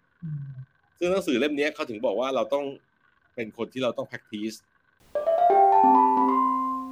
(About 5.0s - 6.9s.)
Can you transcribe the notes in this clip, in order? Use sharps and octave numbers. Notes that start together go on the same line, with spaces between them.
D5
E5
F5
G4 G5
A5
C4
B5
C4 B5
C6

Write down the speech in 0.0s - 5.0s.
อืมซึ่งหนังสือเล่มนี้เขาถึงบอกว่าเราต้อง เป็นคนที่เราต้อง practice